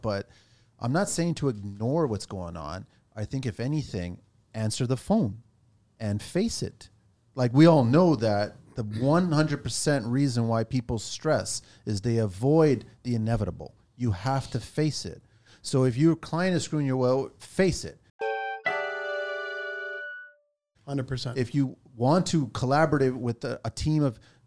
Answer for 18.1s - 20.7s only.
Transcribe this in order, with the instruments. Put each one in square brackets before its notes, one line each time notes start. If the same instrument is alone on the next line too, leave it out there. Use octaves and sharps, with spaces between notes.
[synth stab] A4 C#5 D#7 [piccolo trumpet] G5
[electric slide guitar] G4 G#4 E5 [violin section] D5 [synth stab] F#5 A5 E6 [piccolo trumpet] F#6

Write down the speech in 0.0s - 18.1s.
But I'm not saying to ignore what's going on. I think if anything, answer the phone and face it. Like we all know that the 100% reason why people stress is they avoid the inevitable. You have to face it. So if your client is screwing you well, face it.